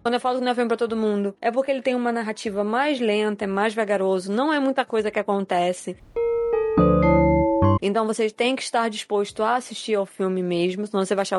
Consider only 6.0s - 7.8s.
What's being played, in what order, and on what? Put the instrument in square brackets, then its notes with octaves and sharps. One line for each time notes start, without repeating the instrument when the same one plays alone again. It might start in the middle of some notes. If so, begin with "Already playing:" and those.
[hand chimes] A#4
A4 G#5
[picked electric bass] D2 F3 D4 [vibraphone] B4 [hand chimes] C5 D5 D#6
[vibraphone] E4 C#5 A5 [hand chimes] C7
[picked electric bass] G2 [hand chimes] C6 C#6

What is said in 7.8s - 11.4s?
Então você tem que estar disposto a assistir ao filme mesmo, senão você vai achar